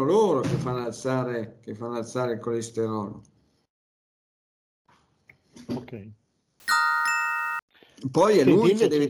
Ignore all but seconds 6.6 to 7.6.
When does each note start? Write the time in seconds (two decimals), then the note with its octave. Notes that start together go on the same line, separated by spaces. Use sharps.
6.68 A#5 D#6 F6 F#6 A#6
7.05 A#6 E7